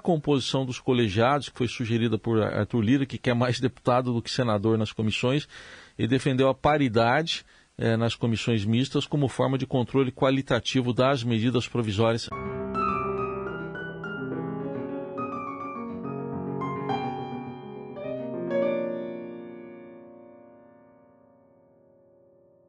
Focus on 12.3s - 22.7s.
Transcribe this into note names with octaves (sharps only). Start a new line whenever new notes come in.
C2 C#6
C2
C2
B2 E6
D#6
C2 D6
G3
B2 D#6
G3
E3 F6
E3
E3 F#6
E3
G#3 F6
C3
E3
G#3
C#4
B2
C#4
C#4
B2 D#6
B2 D6
C#4 C#6
C#4 D6
A#3 C#6
F#2
C#3 D#6
A#3
F#2
C#3
C#3 C6
C#3
B2 G5
B2
B2
B2
B2
G#3
B3
B2
D5
C3 D#5
A#3
F3
A#3 C#5
D4 D5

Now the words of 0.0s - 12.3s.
composição dos colegiados, que foi sugerida por Arthur Lira, que quer mais deputado do que senador nas comissões, e defendeu a paridade eh, nas comissões mistas como forma de controle qualitativo das medidas provisórias.